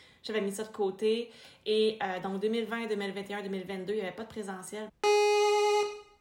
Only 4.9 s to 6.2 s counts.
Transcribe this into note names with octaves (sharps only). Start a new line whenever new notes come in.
G#4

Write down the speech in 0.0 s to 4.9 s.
j'avais mis ça de côté. Et euh, donc, 2020, 2021, 2022, il n'y avait pas de présentiel.